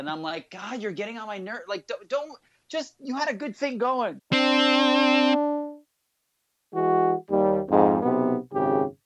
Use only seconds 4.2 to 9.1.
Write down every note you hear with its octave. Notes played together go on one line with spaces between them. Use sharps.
C4 D4
E3 G#3 F#4
D#2 G3
F2 G#2
B1 C3 B3
G#1 F#2 C#3 G4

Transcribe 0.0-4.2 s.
And i'm like god you're getting on my nerve. Like don't, don't just you had a good thing going.